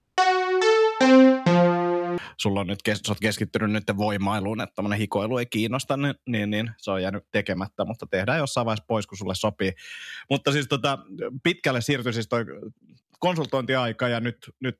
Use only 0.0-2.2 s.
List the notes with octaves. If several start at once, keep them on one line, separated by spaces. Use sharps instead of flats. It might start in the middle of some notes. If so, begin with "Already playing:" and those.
F#4
A4
C4
F3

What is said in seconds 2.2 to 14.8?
sulla on nyt kes, sä oot keskittynyt nyt voimailuun, että tämmöinen hikoilu ei kiinnosta, niin, niin, niin, se on jäänyt tekemättä, mutta tehdään jossain vaiheessa pois, kun sulle sopii. Mutta siis tota, pitkälle siirtyi siis toi konsultointiaika ja nyt, nyt